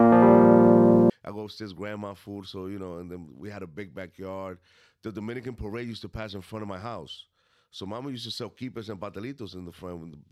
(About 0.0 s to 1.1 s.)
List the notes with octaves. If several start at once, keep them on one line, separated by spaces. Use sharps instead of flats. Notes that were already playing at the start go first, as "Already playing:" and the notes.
Already playing: A#2 A#3
F3
G3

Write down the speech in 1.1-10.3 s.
I go upstairs, grandma food. So you know, and then we had a big backyard. The Dominican parade used to pass in front of my house. So Mama used to sell keepers and patelitos in the front.